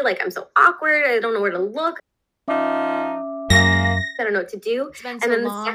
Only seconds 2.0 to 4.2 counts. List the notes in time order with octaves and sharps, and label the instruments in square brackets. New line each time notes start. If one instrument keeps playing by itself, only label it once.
[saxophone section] F3 D#4 [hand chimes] C#4 E5 D6
[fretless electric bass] F#2 [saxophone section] G#3 A#3 [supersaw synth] A#6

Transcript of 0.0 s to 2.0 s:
Like I'm so awkward. I don't know where to look.